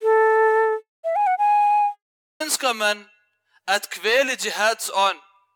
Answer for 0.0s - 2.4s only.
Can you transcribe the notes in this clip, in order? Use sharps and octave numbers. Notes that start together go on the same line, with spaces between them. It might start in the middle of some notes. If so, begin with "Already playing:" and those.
A4
E5
G#5
F#5
G#5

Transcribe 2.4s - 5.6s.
ønsker man at kvæle jihads ånd